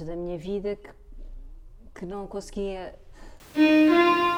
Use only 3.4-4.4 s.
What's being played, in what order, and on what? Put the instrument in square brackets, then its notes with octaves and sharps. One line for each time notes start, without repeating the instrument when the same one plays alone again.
[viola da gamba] D#4
F4